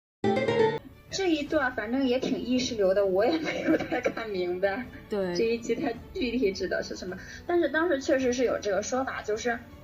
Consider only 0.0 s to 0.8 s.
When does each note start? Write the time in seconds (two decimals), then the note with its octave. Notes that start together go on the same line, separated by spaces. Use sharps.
0.24 A3 G4
0.36 C5
0.48 D3 A#4
0.59 A4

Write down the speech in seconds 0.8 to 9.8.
这一段反正也挺意识流的，我也没有太看明白。对，这一集它具体指的是什么？但是当时确实是有这个说法，就是，